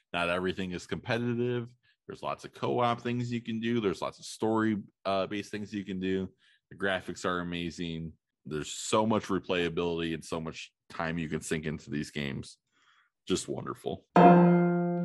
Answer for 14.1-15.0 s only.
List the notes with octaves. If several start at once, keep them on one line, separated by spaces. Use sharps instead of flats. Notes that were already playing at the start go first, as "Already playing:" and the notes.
F3